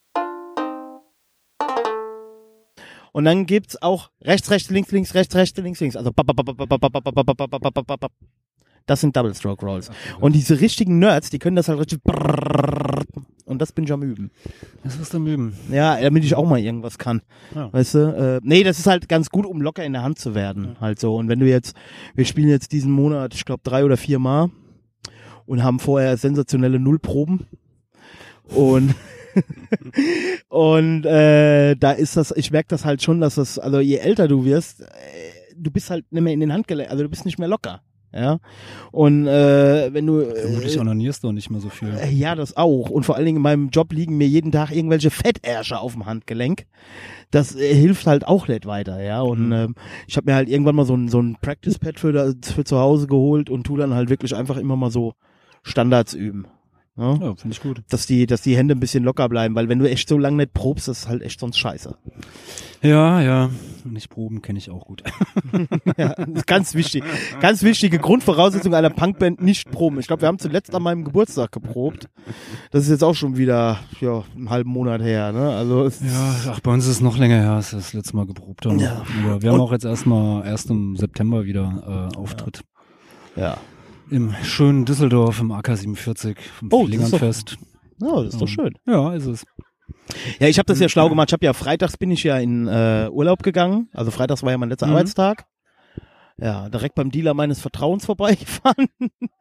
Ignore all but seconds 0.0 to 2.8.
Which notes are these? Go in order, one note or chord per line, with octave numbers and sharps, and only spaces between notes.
D4 F4
C4 D#4
D4
C4
A#3
A3